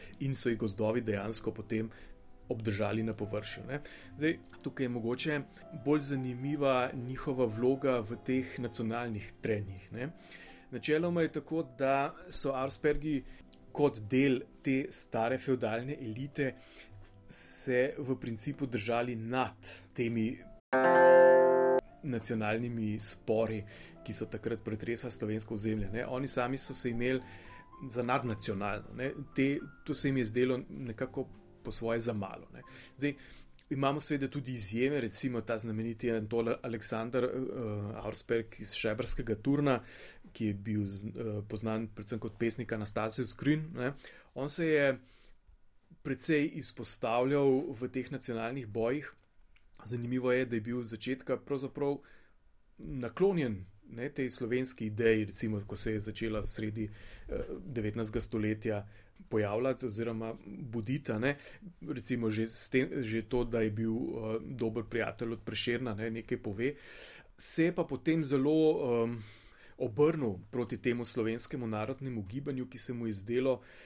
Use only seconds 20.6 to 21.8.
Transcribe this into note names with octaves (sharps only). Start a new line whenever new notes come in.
C3
F3
F3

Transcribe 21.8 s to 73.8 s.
nacionalnimi spori, ki so takrat pretresali slovensko ozemlje. Ne? Oni sami so se imeli za nadnacionalno. Te, to se jim je zdelo nekako po svoje za malo. Zdaj, imamo seveda tudi izjeme, recimo ta znameniti Antol Aleksandr uh, Auersberg iz Šebrskega turna, ki je bil uh, poznan predvsem kot pesnik Anastasijo Skrin. Ne? On se je precej izpostavljal v teh nacionalnih bojih. Zanimivo je, da je bil od začetka pravzaprav naklonjen ne, tej slovenski ideji, recimo, ko se je začela sredi eh, 19. stoletja pojavljati oziroma buditi. Recimo že, tem, že to, da je bil uh, dober prijatelj od Prešerna, ne, nekaj pove. Se je pa potem zelo um, obrnil proti temu slovenskemu narodnemu gibanju, ki se mu je zdelo